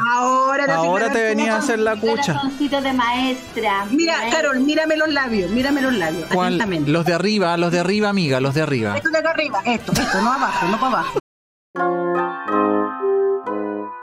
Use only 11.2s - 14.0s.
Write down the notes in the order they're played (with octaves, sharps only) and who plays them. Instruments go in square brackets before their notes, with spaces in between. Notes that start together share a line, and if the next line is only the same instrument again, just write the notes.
[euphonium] F3 [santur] C#4 F4
[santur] D#5 G5 A5
[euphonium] G#2 [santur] C4 D#5
[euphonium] G4
[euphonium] G#2 [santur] B4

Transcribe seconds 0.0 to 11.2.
Ahora, te Ahora te venías a hacer la un cucha. de maestra. Mira, Maestra. Carol, mírame los labios, mírame los labios, ¿Cuál? atentamente. Los de arriba, los de arriba, amiga, los de arriba. Esto de acá arriba, esto, esto, no abajo, no para abajo.